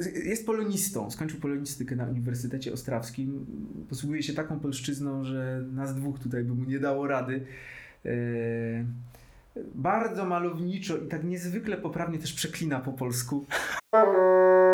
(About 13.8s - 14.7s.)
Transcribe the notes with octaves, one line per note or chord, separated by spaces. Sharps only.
A3
G3
F#3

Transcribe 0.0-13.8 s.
jest polonistą, skończył polonistykę na Uniwersytecie Ostrawskim, posługuje się taką polszczyzną, że nas dwóch tutaj by mu nie dało rady. Y, bardzo malowniczo i tak niezwykle poprawnie też przeklina po polsku,